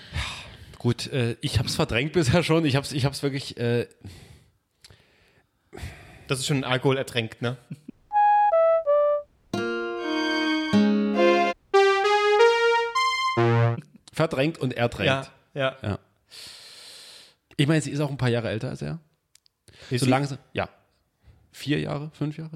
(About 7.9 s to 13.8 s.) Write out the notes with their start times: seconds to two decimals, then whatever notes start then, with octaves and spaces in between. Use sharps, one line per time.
8.13 G#5
8.52 E5
8.87 D5
9.53 A#3 F4
10.03 D#4 C#6 G6
10.73 G#3 C#4
11.16 F4 C5 F5
11.74 G4
12.04 G#4
12.39 A#4
12.95 C6
13.37 A#2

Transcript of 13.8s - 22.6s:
verdrängt und ertränkt. ja. Ja. Ich meine, sie ist auch ein paar Jahre älter als er. Ist so sie? langsam. Ja. Vier Jahre, fünf Jahre?